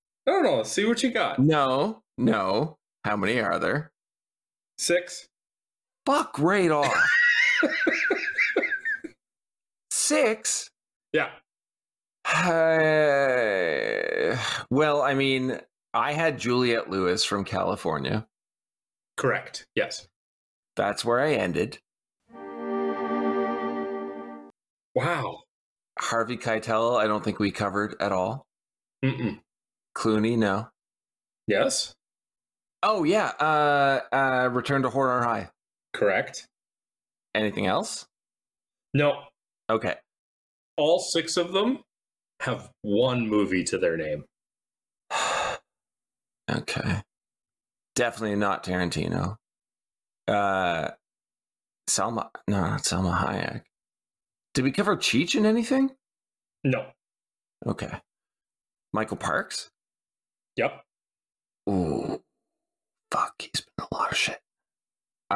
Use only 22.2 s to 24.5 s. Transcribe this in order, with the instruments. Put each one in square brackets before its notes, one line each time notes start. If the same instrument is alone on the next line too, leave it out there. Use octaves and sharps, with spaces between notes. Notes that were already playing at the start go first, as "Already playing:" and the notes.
[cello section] A#3 D4 G4